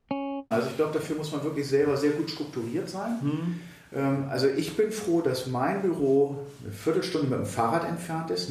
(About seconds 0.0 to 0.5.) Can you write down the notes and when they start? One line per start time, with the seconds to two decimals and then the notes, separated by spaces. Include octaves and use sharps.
0.11 C#4